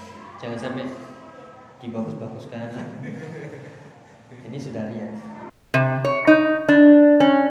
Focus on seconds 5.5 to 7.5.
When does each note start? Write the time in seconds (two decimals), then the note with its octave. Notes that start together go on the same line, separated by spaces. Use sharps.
5.74 C3
6.05 C#5
6.27 D#4
6.69 D4
7.20 C#4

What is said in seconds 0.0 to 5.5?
jangan sampai dibagus-baguskan. Ini sudah lihat.